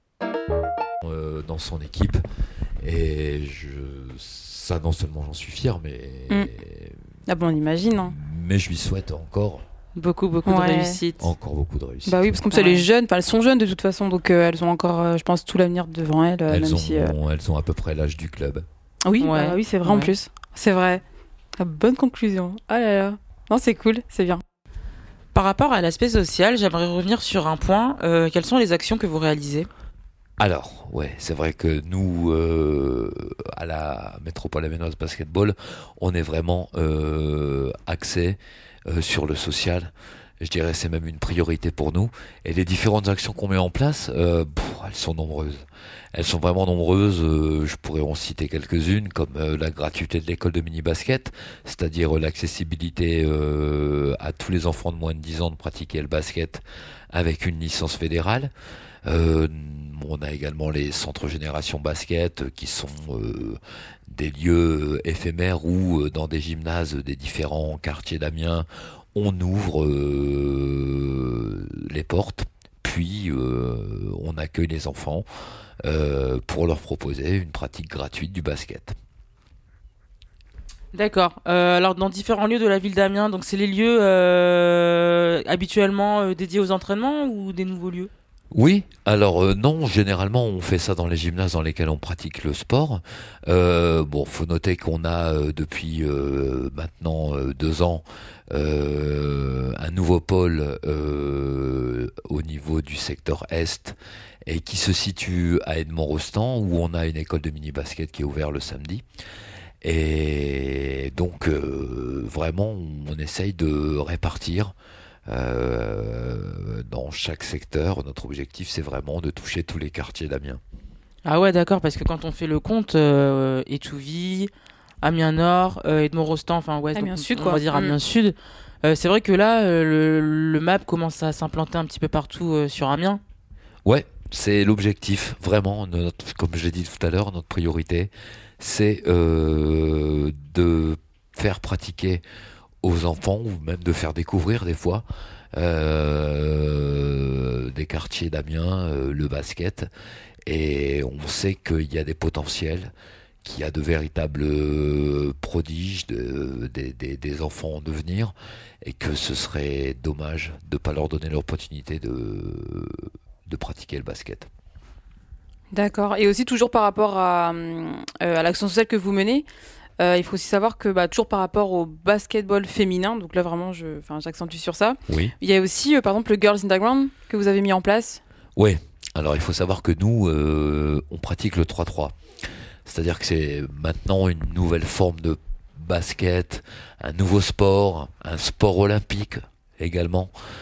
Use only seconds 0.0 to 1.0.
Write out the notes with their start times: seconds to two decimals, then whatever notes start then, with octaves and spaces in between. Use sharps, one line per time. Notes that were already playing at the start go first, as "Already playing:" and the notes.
0.21 G3 A#3 E4
0.34 E4 A#4
0.48 D#2 G#4 D5
0.63 F5
0.78 A#4 A5